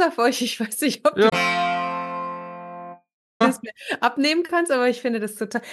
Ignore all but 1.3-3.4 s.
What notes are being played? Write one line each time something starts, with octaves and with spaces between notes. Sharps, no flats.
F3 A3 C4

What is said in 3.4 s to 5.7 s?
du das mir abnehmen kannst, aber ich finde das total.